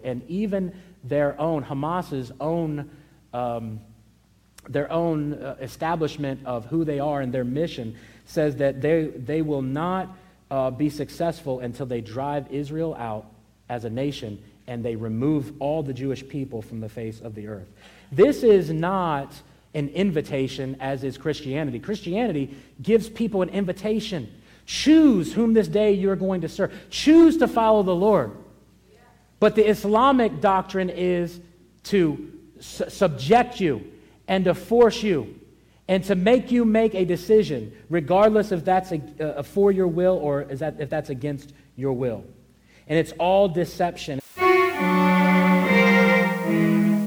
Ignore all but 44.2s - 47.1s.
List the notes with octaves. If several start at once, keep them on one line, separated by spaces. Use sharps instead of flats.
F4 F#4
F#3 D4
F3 G3 A#4 C5
E3 G#3